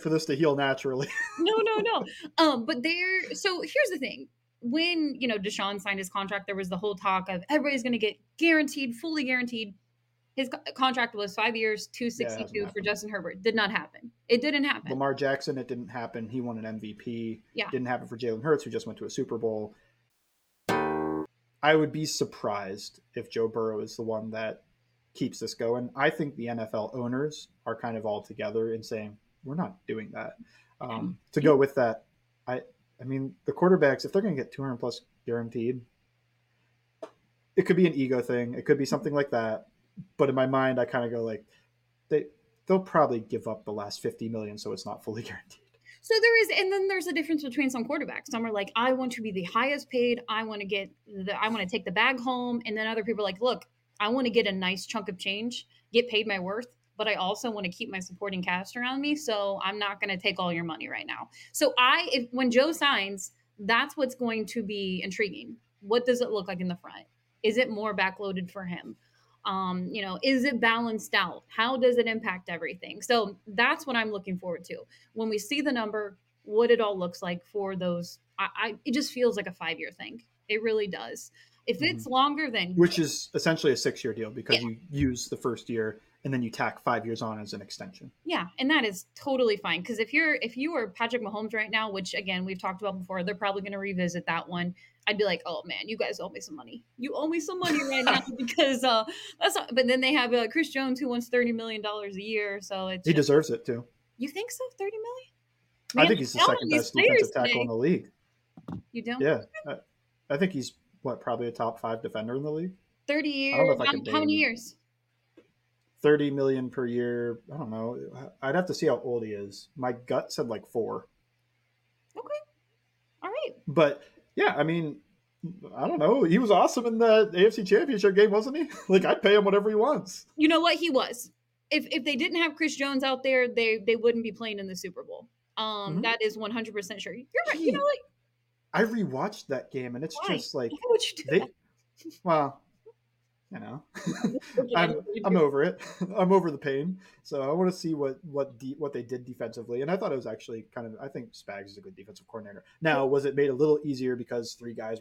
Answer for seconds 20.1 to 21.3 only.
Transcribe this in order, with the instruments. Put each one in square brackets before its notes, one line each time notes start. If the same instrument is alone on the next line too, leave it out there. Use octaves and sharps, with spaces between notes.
[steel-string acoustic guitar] D#2 [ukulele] D#4 A4 B5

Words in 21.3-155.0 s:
I would be surprised if Joe Burrow is the one that keeps this going. I think the NFL owners are kind of all together in saying we're not doing that. Um, to go with that, I I mean the quarterbacks if they're going to get 200 plus guaranteed. It could be an ego thing. It could be something like that. But in my mind, I kind of go like, they they'll probably give up the last fifty million, so it's not fully guaranteed. So there is, and then there's a difference between some quarterbacks. Some are like, I want to be the highest paid. I want to get the, I want to take the bag home. And then other people are like, look, I want to get a nice chunk of change, get paid my worth, but I also want to keep my supporting cast around me. So I'm not going to take all your money right now. So I, if, when Joe signs, that's what's going to be intriguing. What does it look like in the front? Is it more backloaded for him? Um, you know, is it balanced out? How does it impact everything? So that's what I'm looking forward to. When we see the number, what it all looks like for those, I, I it just feels like a five year thing. It really does. If mm-hmm. it's longer than which is essentially a six year deal because yeah. you use the first year and then you tack five years on as an extension. Yeah, and that is totally fine because if you're if you are Patrick Mahomes right now, which again we've talked about before, they're probably going to revisit that one. I'd be like, oh man, you guys owe me some money. You owe me some money right now because uh, that's. Not, but then they have uh, Chris Jones who wants thirty million dollars a year, so it's he just, deserves it too. You think so? Thirty million? Man, I think he's the second best defensive tackle today. in the league. You don't? Yeah, I, I, think he's what probably a top five defender in the league. Thirty years. How, how many years? 30 million per year. I don't know. I'd have to see how old he is. My gut said like four. Okay. All right. But yeah, I mean, I don't know. He was awesome in the AFC Championship game, wasn't he? like I'd pay him whatever he wants. You know what? He was. If if they didn't have Chris Jones out there, they they wouldn't be playing in the Super Bowl. Um, mm-hmm. that is 100 percent sure. You're right. You know what? I rewatched that game, and it's Why? just like Why would you do they, that? Well, you know, I'm I'm over it. I'm over the pain. So I want to see what what de- what they did defensively, and I thought it was actually kind of. I think Spags is a good defensive coordinator. Now, was it made a little easier because three guys